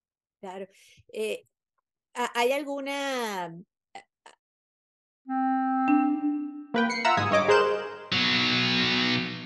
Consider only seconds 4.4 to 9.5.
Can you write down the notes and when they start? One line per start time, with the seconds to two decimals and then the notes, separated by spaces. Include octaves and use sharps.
5.28 C4
5.88 D4
6.74 A#3 B4 G5
6.90 C7 C#7
7.05 F4 E5 F#5 A#5 E6
7.17 G1 G#2 G#5 D#6
7.31 G2 C#5 D#5 D6
7.48 G#4 A#4 C5 F#6 G6 E7
8.12 B2 F#3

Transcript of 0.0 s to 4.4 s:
Claro. Eh, ¿ha- ¿hay alguna,